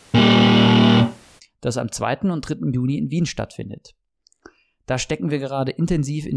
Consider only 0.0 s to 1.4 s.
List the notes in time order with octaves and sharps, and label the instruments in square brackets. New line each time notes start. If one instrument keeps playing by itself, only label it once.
[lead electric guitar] A#2 G3